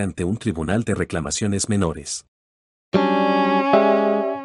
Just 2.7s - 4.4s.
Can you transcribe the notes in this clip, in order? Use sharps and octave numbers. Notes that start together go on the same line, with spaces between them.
F#3 G3 C#4 D4
G#3 G4 D5 E5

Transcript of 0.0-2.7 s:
ante un tribunal de reclamaciones menores.